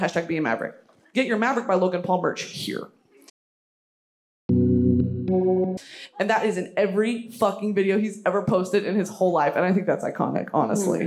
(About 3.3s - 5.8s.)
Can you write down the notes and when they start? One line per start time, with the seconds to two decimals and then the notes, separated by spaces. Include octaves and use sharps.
4.49 F#2 B2
5.28 F#3